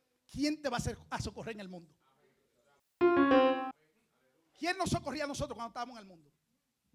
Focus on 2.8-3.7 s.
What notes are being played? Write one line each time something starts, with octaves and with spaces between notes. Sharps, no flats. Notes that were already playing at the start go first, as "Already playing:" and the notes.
F4
C#4
C4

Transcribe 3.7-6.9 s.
¿Quién nos socorría a nosotros cuando estábamos en el mundo?